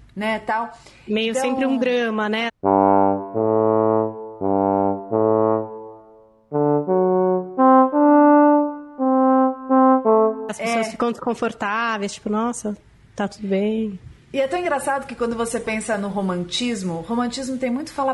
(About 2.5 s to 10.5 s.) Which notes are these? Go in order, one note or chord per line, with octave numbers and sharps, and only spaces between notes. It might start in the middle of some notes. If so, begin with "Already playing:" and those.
G2
A2
G2
A2
D3
F#3
C4
D4
C4
C4
A3